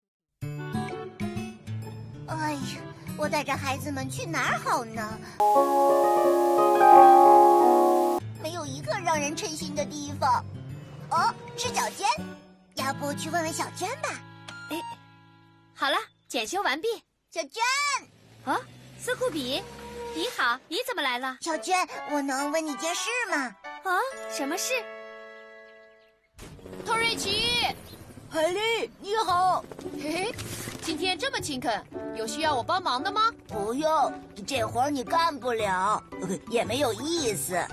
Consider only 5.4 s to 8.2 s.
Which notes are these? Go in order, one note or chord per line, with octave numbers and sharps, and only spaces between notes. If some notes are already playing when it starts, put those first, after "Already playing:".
Already playing: G#3
C#4 F4
G#3 D5
D#5
D5
C#4 F4
G#3 D#5
G#5
G5
C#4 F4
G#5
G#3
B3 D#4